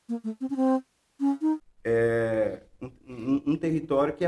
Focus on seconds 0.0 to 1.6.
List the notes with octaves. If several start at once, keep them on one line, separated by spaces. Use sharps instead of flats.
A#3
A3
C4
C#4
C4
C#4
D#4